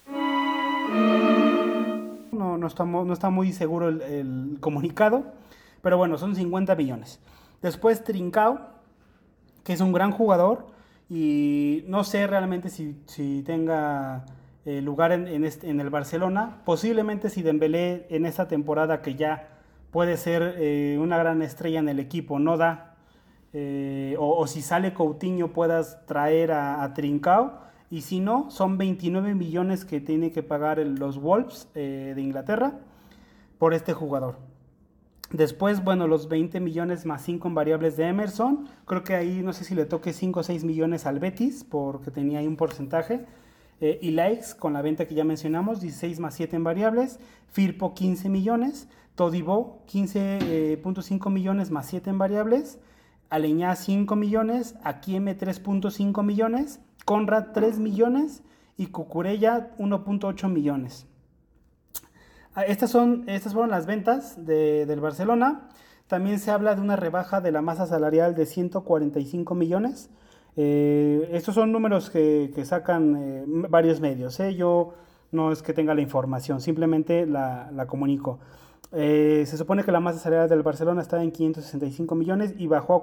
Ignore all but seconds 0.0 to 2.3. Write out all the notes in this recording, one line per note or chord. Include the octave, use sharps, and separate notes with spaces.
C#4 D#4 B5
A3 A#3 D4 F4 D#5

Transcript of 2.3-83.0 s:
No, no, estamos, no está muy seguro el, comunicado, pero bueno, son 50 millones. Después Trincao, que es un gran jugador y no sé realmente si, tenga eh, lugar en, este, en, el Barcelona. Posiblemente si Dembélé en esta temporada que ya puede ser eh, una gran estrella en el equipo no da, eh, o, si sale Coutinho puedas traer a, Trincao, y si no, son 29 millones que tiene que pagar los Wolves de Inglaterra por este jugador. Después, bueno, los 20 millones más 5 en variables de Emerson. Creo que ahí no sé si le toque 5 o 6 millones al Betis, porque tenía ahí un porcentaje. Eh, y likes con la venta que ya mencionamos, 16 más 7 en variables, Firpo 15 millones, Todibo 15.5 millones más 7 en variables, Aleñá 5 millones, Akieme 3.5 millones, Conrad 3 millones. Y Cucurella 1.8 millones. Ah, estas, son, estas fueron las ventas de, del Barcelona. También se habla de una rebaja de la masa salarial de 145 millones, eh, estos son números que, sacan eh, varios medios. ¿eh? Yo no es que tenga la información, simplemente la, comunico. se supone que la masa salarial del Barcelona está en 565 millones y bajó a